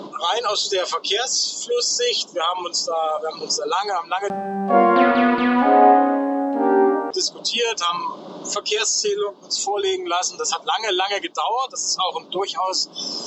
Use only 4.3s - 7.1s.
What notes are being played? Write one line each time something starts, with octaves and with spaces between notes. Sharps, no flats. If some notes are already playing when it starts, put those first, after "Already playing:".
Already playing: G3
B3 F4 A#4 C#5 F5
A#3
C4
B3
B3
B3
C#4 D#4 G#4 C5 D#5 F#5
A#3 D4 G4 A#4
D#4